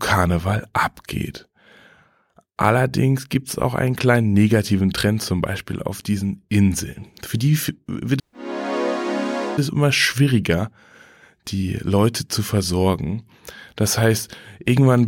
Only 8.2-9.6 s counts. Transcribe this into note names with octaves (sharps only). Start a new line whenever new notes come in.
G#3 B3 C#4 D#4 F4 C#5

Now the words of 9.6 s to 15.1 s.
es immer schwieriger, die Leute zu versorgen. Das heißt, irgendwann